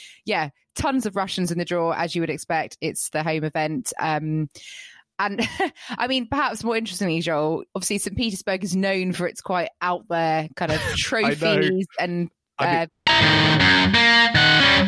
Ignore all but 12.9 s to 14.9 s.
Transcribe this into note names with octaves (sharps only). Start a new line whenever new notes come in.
E4 A#5
A2 D#3
F#2
A#3
D#3 F#5
G3 C#4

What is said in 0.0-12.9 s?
yeah, tons of Russians in the draw, as you would expect. It's the home event. Um, and I mean, perhaps more interestingly, Joel, obviously St. Petersburg is known for its quite out there kind of trophies and I mean, uh,